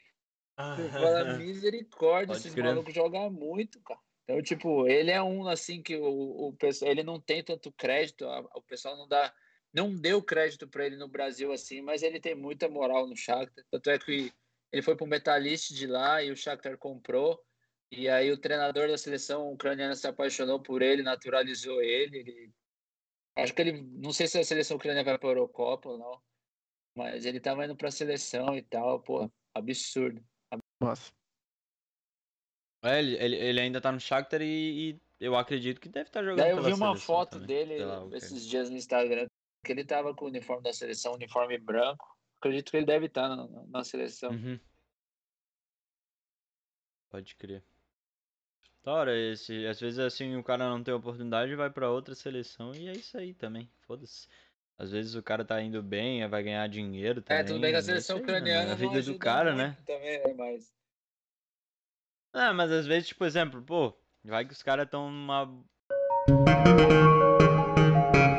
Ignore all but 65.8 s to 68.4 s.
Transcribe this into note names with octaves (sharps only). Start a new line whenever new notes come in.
C#5
A#5
C#3 C#5
D#3 F5
F3 A#4
D#3
G#5
D#3
C#6
C#5
D#3 G#4
G#5
D#3 G#4
F5
C#3 G#4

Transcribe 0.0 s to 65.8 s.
Você fala, misericórdia, esse maluco joga muito, cara. Então, tipo, ele é um, assim, que o, o pessoal, ele não tem tanto crédito, o pessoal não dá, não deu crédito para ele no Brasil, assim, mas ele tem muita moral no Shakhtar. Tanto é que ele foi pro Metalist de lá e o Shakhtar comprou. E aí o treinador da seleção ucraniana se apaixonou por ele, naturalizou ele. ele... Acho que ele, não sei se a seleção ucraniana vai para a Eurocopa ou não, mas ele tava indo para a seleção e tal, pô, absurdo. Nossa. É, ele, ele, ele ainda tá no Shakhtar e, e eu acredito que deve estar tá jogando Daí eu vi uma foto também, dele esses dias no Instagram, que ele tava com o uniforme da seleção, uniforme branco. Acredito que ele deve estar tá na, na seleção. Uhum. Pode crer. Hora, esse, às vezes assim o cara não tem oportunidade vai para outra seleção e é isso aí também, foda-se. Às vezes o cara tá indo bem, vai ganhar dinheiro também. É, tudo bem que a seleção aí, ucraniana a vida do cara, né? Também, né, mas... Ah, mas às vezes, tipo, exemplo, pô, vai que os caras estão numa